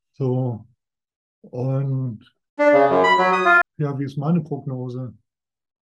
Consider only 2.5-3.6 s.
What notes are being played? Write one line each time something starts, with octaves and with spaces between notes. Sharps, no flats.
D4
C#3
F#2
B5
F#3
D#6
F4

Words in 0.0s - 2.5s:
So. Und